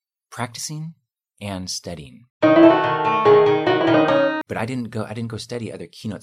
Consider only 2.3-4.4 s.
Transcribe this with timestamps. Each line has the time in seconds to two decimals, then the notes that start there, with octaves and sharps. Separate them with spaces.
2.42 D#3 D#4
2.56 E4
2.63 A3
2.70 F#4
2.84 D#3
3.05 A3
3.25 D#3 G#4
3.46 D#3
3.66 D#3 F#4
3.81 E4
3.87 D#3
3.94 D#4
4.08 C#4 D#4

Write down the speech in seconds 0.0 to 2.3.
practicing and studying.